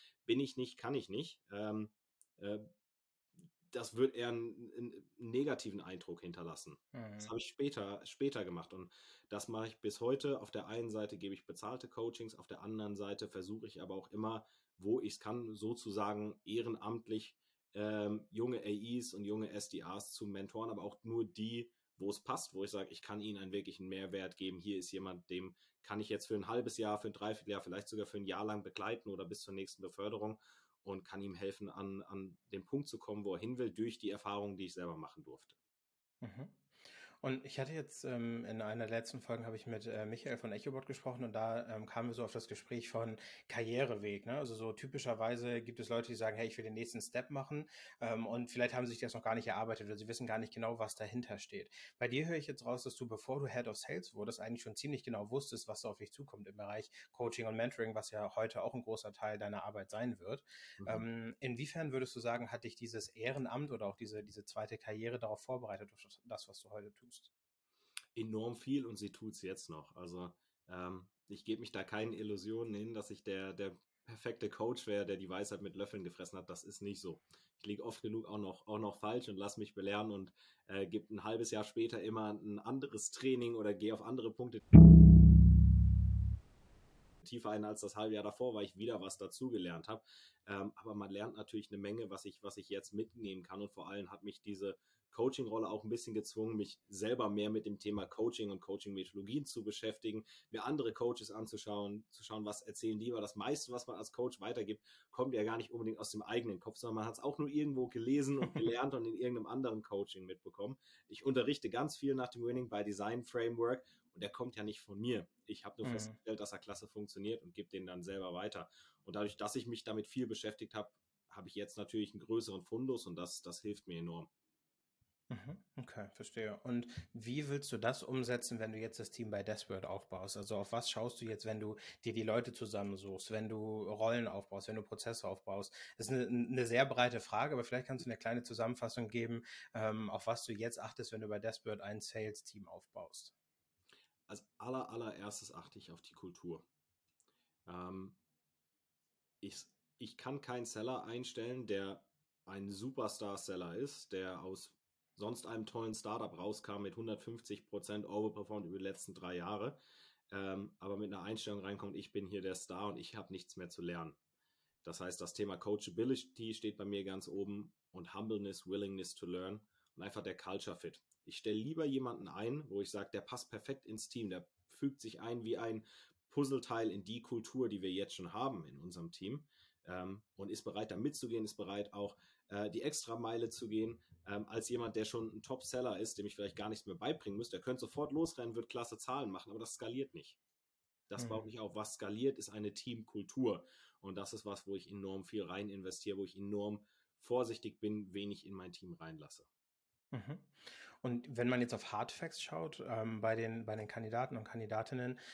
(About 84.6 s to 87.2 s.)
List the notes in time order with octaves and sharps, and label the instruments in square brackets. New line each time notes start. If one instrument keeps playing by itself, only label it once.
[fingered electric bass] G#1 C#2 E3 G3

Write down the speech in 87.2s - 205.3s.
tiefer ein als das halbe Jahr davor, weil ich wieder was dazugelernt habe. Ähm, aber man lernt natürlich eine Menge, was ich, was ich jetzt mitnehmen kann und vor allem hat mich diese Coaching-Rolle auch ein bisschen gezwungen, mich selber mehr mit dem Thema Coaching und Coaching-Methodologien zu beschäftigen, mir andere Coaches anzuschauen, zu schauen, was erzählen die, weil das meiste, was man als Coach weitergibt, kommt ja gar nicht unbedingt aus dem eigenen Kopf, sondern man hat es auch nur irgendwo gelesen und gelernt und in irgendeinem anderen Coaching mitbekommen. Ich unterrichte ganz viel nach dem Winning by Design Framework und der kommt ja nicht von mir. Ich habe nur mhm. festgestellt, dass er klasse funktioniert und gebe den dann selber weiter. Und dadurch, dass ich mich damit viel beschäftigt habe, habe ich jetzt natürlich einen größeren Fundus und das, das hilft mir enorm. Mhm, okay, verstehe. Und wie willst du das umsetzen, wenn du jetzt das Team bei Desperate aufbaust? Also auf was schaust du jetzt, wenn du dir die Leute zusammensuchst, wenn du Rollen aufbaust, wenn du Prozesse aufbaust? Das ist eine, eine sehr breite Frage, aber vielleicht kannst du eine kleine Zusammenfassung geben, ähm, auf was du jetzt achtest, wenn du bei Desperate ein Sales-Team aufbaust. Als aller, allererstes achte ich auf die Kultur. Ähm, ich, ich kann keinen Seller einstellen, der ein Superstar-Seller ist, der aus sonst einem tollen Startup rauskam mit 150 Prozent overperformed über die letzten drei Jahre, ähm, aber mit einer Einstellung reinkommt, ich bin hier der Star und ich habe nichts mehr zu lernen. Das heißt, das Thema Coachability steht bei mir ganz oben und Humbleness, Willingness to Learn und einfach der Culture Fit. Ich stelle lieber jemanden ein, wo ich sage, der passt perfekt ins Team, der fügt sich ein wie ein Puzzleteil in die Kultur, die wir jetzt schon haben in unserem Team ähm, und ist bereit, da mitzugehen, ist bereit, auch äh, die extra Meile zu gehen, ähm, als jemand, der schon ein Top-Seller ist, dem ich vielleicht gar nichts mehr beibringen müsste. Der könnte sofort losrennen, wird klasse Zahlen machen, aber das skaliert nicht. Das mhm. baut nicht auf. Was skaliert, ist eine Teamkultur. Und das ist was, wo ich enorm viel rein investiere, wo ich enorm vorsichtig bin, wen ich in mein Team reinlasse. Mhm. Und wenn man jetzt auf Hardfacts schaut, ähm, bei, den, bei den Kandidaten und Kandidatinnen,